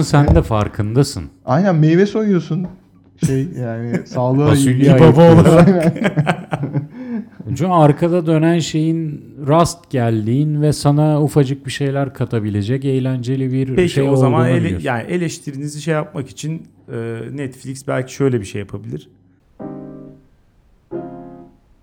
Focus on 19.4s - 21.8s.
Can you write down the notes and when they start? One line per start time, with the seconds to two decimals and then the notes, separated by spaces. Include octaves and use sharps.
19.59 D3 G3 C4 D#4 G4
20.91 C#3 F3 G#3 C4 F4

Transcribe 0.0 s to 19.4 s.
sen de farkındasın. Aynen meyve soyuyorsun. Şey yani sağlığa iyi. baba olarak. Çünkü arkada dönen şeyin rast geldiğin ve sana ufacık bir şeyler katabilecek eğlenceli bir Peki şey o zaman ele- biliyorsun. yani eleştirinizi şey yapmak için e, Netflix belki şöyle bir şey yapabilir.